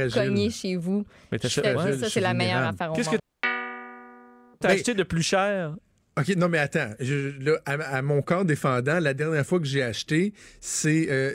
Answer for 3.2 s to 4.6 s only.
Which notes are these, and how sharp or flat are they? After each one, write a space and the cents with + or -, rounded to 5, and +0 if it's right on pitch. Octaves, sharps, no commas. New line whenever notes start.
B3 -35 F#4 +30 D5 +10